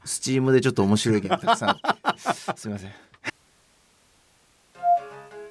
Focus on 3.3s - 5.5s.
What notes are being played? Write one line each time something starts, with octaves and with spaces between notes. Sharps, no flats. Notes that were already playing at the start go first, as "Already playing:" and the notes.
F3 F5
G#3 C#4 D4
C#3 G#3 D#5 A5
G#3 E4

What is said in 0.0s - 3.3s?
スチームでちょっと面白いゲームたくさん。すいません。